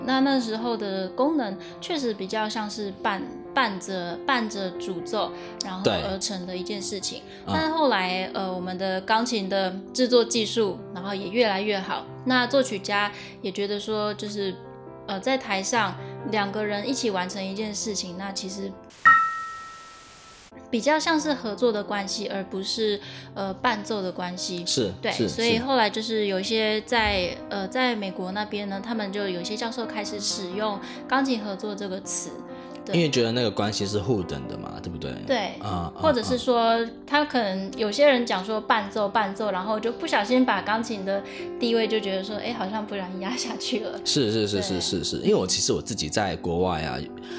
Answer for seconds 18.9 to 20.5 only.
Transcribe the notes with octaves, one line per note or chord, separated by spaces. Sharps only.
E6 A#6